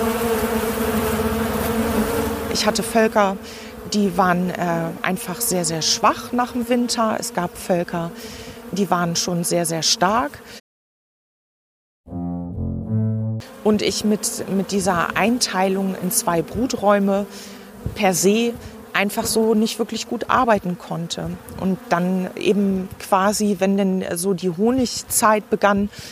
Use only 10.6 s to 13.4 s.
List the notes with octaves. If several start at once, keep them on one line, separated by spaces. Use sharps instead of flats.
F2
F1
A2